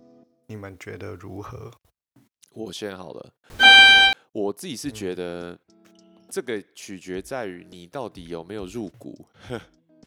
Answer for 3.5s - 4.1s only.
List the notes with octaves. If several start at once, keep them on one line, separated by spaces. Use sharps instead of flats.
G5